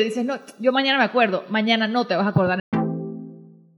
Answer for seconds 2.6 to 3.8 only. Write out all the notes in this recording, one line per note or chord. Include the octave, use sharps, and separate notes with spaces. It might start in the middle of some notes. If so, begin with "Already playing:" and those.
E3 A3 C4 G4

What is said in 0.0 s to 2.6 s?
Y dices, no, yo mañana me acuerdo. Mañana no te vas a acordar.